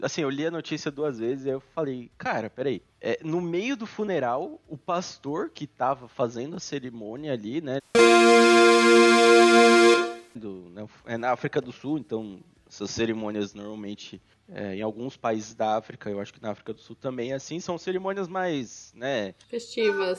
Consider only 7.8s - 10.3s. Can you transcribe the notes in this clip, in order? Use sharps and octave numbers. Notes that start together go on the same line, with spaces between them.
A#3 F4